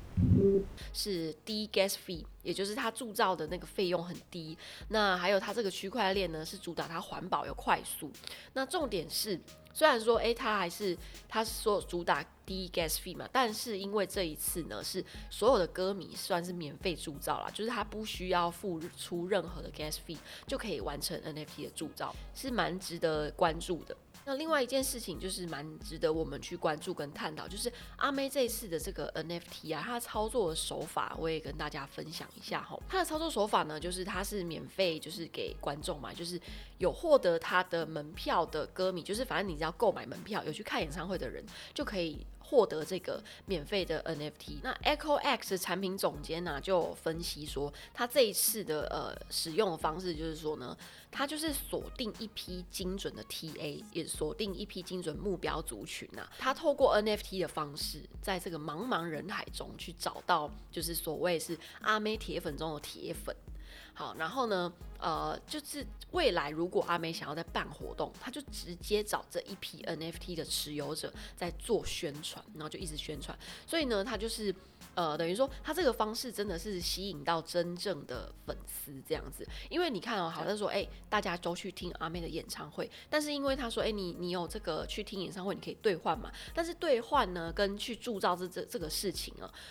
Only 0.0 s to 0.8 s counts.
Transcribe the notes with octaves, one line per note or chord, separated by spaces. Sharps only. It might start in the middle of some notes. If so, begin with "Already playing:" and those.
F#2
B2
F#2
B2
G3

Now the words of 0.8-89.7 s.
是低 gas fee，也就是它铸造的那个费用很低。那还有它这个区块链呢是主打它环保又快速。那重点是。虽然说，哎，它还是 它是说主打低 gas fee 嘛，但是因为这一次呢，是所有的歌迷算是免费铸造啦，就是他不需要付出任何的 gas fee 就可以完成 NFT 的铸造，是蛮值得关注的。那另外一件事情就是蛮值得我们去关注跟探讨，就是阿妹这一次的这个 NFT 啊，它的操作手法我也跟大家分享一下哈。它的操作手法呢，就是它是免费，就是给观众嘛，就是有获得它的门票的歌迷，就是反正你只要购买门票有去看演唱会的人就可以。获得这个免费的 NFT，那 Echo X 产品总监呢就分析说，他这一次的呃使用的方式就是说呢，他就是锁定一批精准的 TA，也锁定一批精准目标族群呐。他透过 NFT 的方式，在这个茫茫人海中去找到，就是所谓是阿妹铁粉中的铁粉。好，然后呢，呃，就是未来如果阿美想要再办活动，他就直接找这一批 NFT 的持有者在做宣传，然后就一直宣传。所以呢，他就是。呃，等于说他这个方式真的是吸引到真正的粉丝这样子，因为你看哦，好像说，哎，大家都去听阿妹的演唱会，但是因为他说，哎，你你有这个去听演唱会，你可以兑换嘛，但是兑换呢，跟去铸造这这这个事情啊，